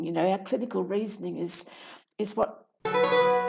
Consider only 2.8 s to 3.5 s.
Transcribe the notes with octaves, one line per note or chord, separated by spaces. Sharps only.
F#3 A4
B4
B3 C#5
B4
F#3